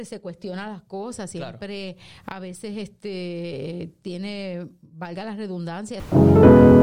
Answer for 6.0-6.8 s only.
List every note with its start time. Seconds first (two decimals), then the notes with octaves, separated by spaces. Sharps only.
6.12 F#2 C#3 E3 G#3
6.35 A4
6.43 E2 B2 G#3 C#4 B4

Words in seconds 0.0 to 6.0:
se cuestiona las cosas, siempre a veces este tiene, valga la redundancia,